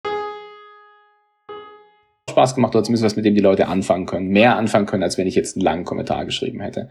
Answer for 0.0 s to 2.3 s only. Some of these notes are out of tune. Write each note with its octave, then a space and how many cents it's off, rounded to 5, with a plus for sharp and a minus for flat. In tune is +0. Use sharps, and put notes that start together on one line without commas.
G#4 +5
G#4 +15